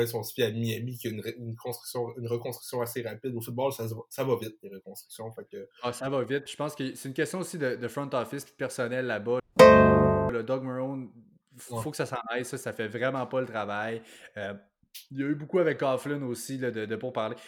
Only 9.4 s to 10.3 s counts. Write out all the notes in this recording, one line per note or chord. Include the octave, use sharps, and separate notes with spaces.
G1 D2 A3 C5 D#5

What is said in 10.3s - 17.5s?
Là. Doug Marone, il faut que ça s'en aille. Ça, ça fait vraiment pas le travail. Euh, il y a eu beaucoup avec Coughlin aussi de, de pour parler.